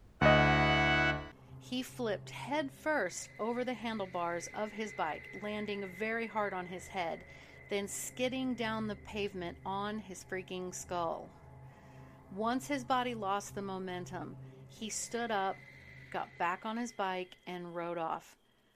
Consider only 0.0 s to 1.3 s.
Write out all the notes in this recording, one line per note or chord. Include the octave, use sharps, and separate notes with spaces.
D2 E4 D#5 F#5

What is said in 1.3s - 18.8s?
he flipped head first over the handlebars of his bike, landing very hard on his head, then skidding down the pavement on his freaking skull. Once his body lost the momentum, he stood up, got back on his bike, and rode off.